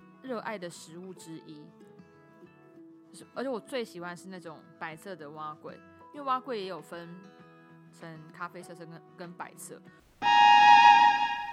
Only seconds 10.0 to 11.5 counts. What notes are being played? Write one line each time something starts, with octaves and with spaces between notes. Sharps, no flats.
G#5 A#5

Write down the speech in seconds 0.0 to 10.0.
热爱的食物之一，而且我最喜欢是那种白色的蛙桂，因为蛙桂也有分成咖啡色、跟跟白色。